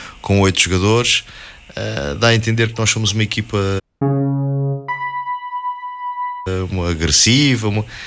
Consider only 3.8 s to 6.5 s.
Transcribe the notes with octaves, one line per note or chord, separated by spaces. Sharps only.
C#3
B5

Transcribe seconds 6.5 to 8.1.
uma agressiva. Uma...